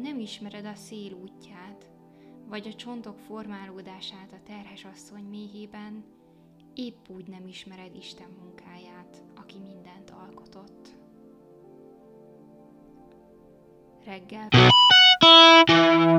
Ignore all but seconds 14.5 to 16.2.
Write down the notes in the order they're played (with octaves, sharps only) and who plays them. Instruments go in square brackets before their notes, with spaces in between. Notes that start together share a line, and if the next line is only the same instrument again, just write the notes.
[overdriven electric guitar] B2 F#3
B5
F#5
E4
E3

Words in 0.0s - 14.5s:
nem ismered a szél útját, vagy a csontok formálódását a terhes asszony méhében, épp úgy nem ismered Isten munkáját, aki mindent alkotott. Reggel